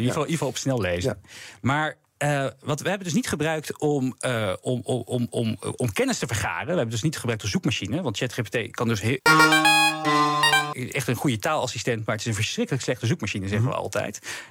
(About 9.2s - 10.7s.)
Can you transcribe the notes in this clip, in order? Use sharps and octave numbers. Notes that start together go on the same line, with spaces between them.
D#3 A#4
A#4
G5
G#5
D3
A#5
G5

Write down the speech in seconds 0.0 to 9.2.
In ieder geval op snel lezen. Maar uh, wat we hebben dus niet gebruikt om, uh, om, om, om, om kennis te vergaren. We hebben dus niet gebruikt als zoekmachine. Want ChatGPT kan dus